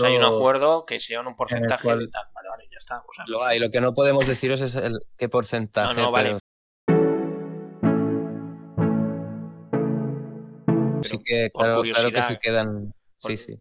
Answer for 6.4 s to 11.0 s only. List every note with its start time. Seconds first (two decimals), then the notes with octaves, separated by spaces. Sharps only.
6.88 E3 G3 C#4 F#4 A4
7.83 A2 E3 A3 C#4
8.77 A2 E3 A3 C#4
9.73 C#3 E3 A3
10.68 C#3 E3 A3